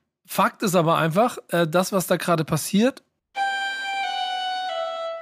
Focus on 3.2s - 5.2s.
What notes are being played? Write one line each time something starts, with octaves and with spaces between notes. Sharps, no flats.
G5
F#5
E5